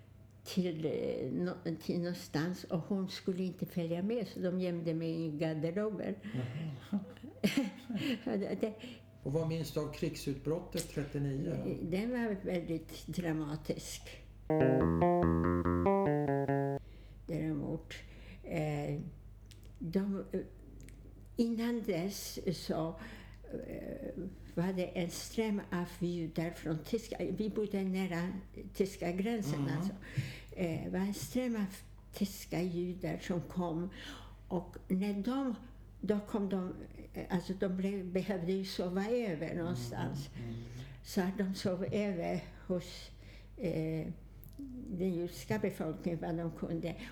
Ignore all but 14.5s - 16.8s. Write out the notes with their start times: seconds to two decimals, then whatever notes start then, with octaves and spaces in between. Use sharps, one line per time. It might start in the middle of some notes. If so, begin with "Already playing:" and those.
Already playing: D#3
14.60 C3
14.81 E2
15.02 F3
15.23 E2
15.44 F2
15.65 F2
15.86 G3
16.06 D3
16.28 C#3
16.48 C#3